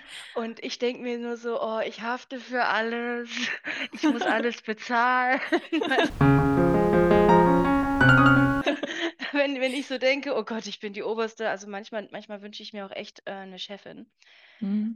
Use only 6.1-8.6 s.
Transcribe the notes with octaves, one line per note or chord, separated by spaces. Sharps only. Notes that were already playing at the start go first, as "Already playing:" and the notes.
C#3
C#3
F3
G#3
F3
G#3
F3 A#5
C#4
C#4
C#4
C3 F#6
F6
C#4 D#6
F6
C#4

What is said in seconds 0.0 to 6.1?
Und ich denke mir nur so, oh, ich hafte für alles, ich muss alles bezahlen.